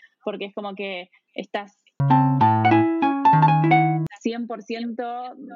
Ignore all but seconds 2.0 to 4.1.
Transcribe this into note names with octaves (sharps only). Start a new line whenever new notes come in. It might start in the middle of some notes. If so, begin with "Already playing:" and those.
Already playing: C#3
C4 A5
A2 A5
F#5
E4 G#5
C#4 G#5
A5
D#3
A5
G#5
E4
F#5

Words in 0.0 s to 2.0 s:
porque es como que estás